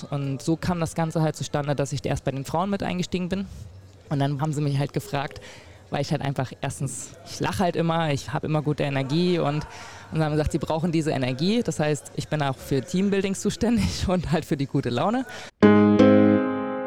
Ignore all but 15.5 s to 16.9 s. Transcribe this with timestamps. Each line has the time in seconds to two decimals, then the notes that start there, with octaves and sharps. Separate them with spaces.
15.62 G#2 G#3
15.99 G#2 C4